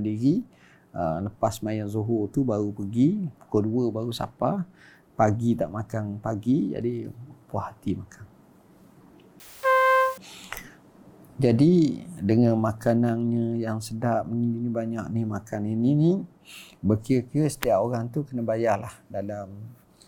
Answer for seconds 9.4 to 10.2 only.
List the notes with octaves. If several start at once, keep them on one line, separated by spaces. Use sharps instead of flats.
C5